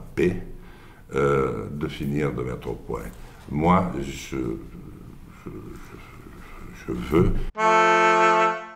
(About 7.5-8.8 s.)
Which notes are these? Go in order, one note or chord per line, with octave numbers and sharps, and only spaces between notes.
F3 A3